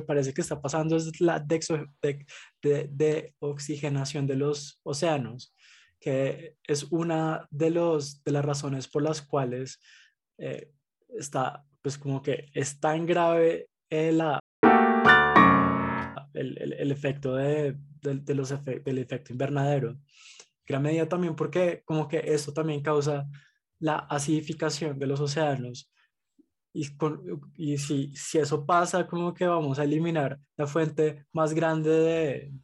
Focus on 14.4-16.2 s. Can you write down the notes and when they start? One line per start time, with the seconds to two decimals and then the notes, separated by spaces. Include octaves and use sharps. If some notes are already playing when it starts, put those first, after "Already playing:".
14.63 A3 A#3 F#4 G4 A4
15.05 D2 D6 F6 F#6 A6
15.36 F1 F#2 C#6 D6 A#6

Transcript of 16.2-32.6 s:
el, el efecto de, de, de los efe del efecto invernadero. Gran medida también porque como que eso también causa la acidificación de los océanos. Y, con, y si, si, eso pasa, como que vamos a eliminar la fuente más grande de,